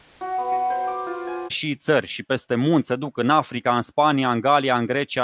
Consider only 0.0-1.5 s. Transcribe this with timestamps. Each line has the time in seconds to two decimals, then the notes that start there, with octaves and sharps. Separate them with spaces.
0.21 F#4
0.38 B3
0.52 F#4
0.70 C5
0.87 D6
1.07 F4
1.27 G#5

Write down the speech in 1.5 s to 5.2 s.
și țări și peste munți, se duc în Africa, în Spania, în Galia, în Grecia,